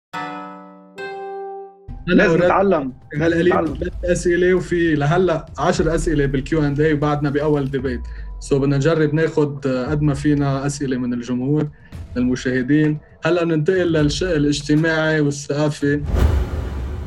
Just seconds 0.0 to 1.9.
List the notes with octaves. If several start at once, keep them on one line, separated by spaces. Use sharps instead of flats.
F#3 D4 B4
G4 C5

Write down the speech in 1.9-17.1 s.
لازم نتعلم. هلا ثلاث أسئلة وفي لهلأ 10 أسئلة بال Q and A وبعدنا بأول debate so بدنا نجرب ناخذ قد ما فينا أسئلة من الجمهور المشاهدين هلأ بننتقل للشق الاجتماعي والثقافي